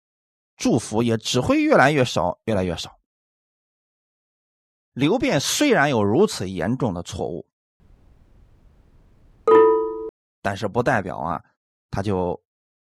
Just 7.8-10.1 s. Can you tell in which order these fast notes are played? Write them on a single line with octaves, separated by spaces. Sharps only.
A4 F4 E4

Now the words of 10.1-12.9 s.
但是不代表啊，他就